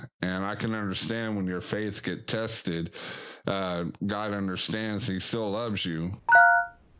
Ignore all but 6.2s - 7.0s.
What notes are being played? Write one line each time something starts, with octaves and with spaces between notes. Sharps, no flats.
F5 A#5 F6 F#6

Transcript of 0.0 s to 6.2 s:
And I can understand when your faith get tested, uh, God understands he still loves you.